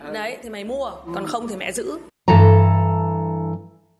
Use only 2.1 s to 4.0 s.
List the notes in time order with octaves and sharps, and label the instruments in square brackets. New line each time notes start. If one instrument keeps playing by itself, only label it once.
[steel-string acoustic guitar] G2 E3 A4 A5 A#5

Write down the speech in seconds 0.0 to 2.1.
Đấy thì mày mua. Còn không thì mẹ giữ.